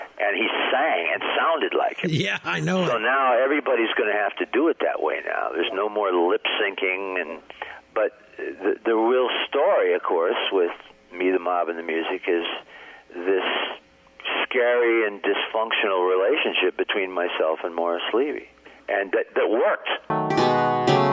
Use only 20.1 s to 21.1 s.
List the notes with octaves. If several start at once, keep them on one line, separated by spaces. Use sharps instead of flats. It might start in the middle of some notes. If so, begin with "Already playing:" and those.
Already playing: D#3 F#3 A3
G4
B2 G#3 B3 F#4
C#3 F#3 A3 G4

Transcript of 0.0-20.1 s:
and he sang and sounded like him. yeah, I know. So it. now everybody's going to have to do it that way now. There's no more lip syncing, and but the the real story, of course, with me, the mob, and the music is this scary and dysfunctional relationship between myself and Morris Levy, and that that worked.